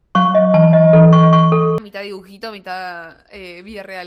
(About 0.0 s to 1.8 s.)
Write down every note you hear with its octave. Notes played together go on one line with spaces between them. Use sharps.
F#3 C#6
D#5
E3 A5
D#5
E3 A4
C#6
C#6
A4